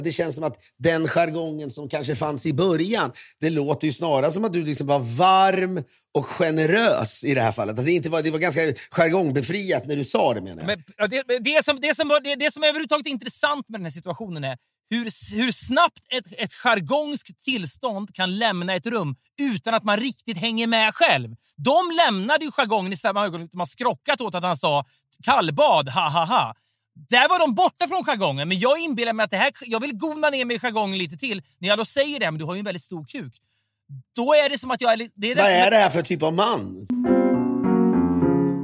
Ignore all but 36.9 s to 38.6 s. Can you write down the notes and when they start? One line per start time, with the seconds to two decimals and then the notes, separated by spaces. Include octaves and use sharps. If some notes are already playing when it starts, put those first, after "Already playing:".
Already playing: B3
37.04 G3 C4 F4
37.34 B2 C#4
37.64 F#3 A#3
37.93 F2
38.22 C#3 F3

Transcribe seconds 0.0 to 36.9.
det känns som att den jargongen som kanske fanns i början, det låter ju snarare som att du liksom var varm och generös i det här fallet. Att det, inte var, det var ganska jargongbefriat när du sa det menar jag. Men, det, det, som, det, som, det, det som är överhuvudtaget intressant med den här situationen är hur, hur snabbt ett, ett jargongskt tillstånd kan lämna ett rum utan att man riktigt hänger med själv. De lämnade ju jargongen i samma ögonblick har skrockat åt att han sa kallbad, ha ha ha. Där var de borta från jargongen, men jag inbillar mig att det här, jag vill gona ner mig i jargongen lite till. När jag då säger det, men du har ju en väldigt stor kuk. Då är det som att jag är... Det är Vad är det här för typ av man?